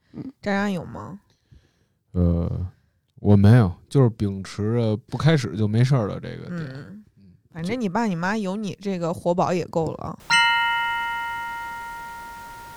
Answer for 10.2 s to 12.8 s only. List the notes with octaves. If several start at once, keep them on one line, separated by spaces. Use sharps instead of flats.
A#5 F6 A#6 C7 E7 F#7